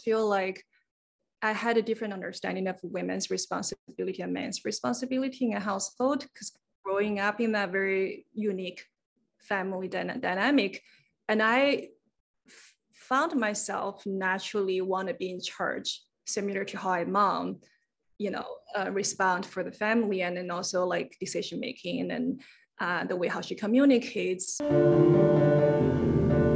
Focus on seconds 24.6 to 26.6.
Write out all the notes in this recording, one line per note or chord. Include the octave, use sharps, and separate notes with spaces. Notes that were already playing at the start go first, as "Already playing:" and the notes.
Already playing: D4
D3 F4
D3
D#3 F4
D3 G3
D3 D4
D3 F4
F1 C3
A#2
D#2
C3
F3
D3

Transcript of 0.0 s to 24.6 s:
feel like i had a different understanding of women's responsibility and men's responsibility in a household because growing up in that very unique family dynamic and I f- found myself naturally want to be in charge similar to how my mom you know uh, respond for the family and then also like decision making and uh, the way how she communicates